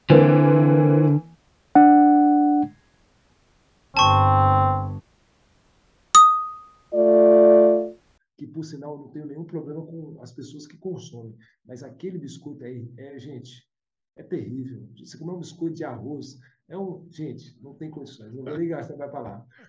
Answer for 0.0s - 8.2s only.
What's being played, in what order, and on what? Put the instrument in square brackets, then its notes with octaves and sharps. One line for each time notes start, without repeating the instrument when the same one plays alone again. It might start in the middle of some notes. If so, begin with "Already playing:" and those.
[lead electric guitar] D3 [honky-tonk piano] E3 A#3 C4
[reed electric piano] D4 F#5
[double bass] G1 G2 [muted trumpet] C4 [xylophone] A5 C#6
[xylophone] D#6
[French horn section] A3 F4 D5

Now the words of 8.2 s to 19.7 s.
que por sinal não tenho nenhum problema com as pessoas que consomem. Mas aquele biscoito aí, é, gente, é terrível. Você comer um biscoito de arroz, é um. Gente, não tem condições, não vou nem gastar, vai para lá.